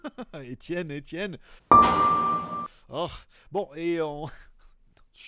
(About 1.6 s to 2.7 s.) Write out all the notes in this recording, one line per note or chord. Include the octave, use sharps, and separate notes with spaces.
D6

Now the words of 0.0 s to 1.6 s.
Étienne, Étienne.